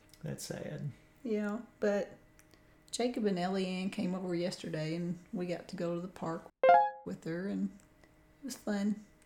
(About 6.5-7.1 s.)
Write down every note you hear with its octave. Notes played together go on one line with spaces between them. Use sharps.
C5
F5
G#5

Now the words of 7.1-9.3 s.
with her, and it was fun.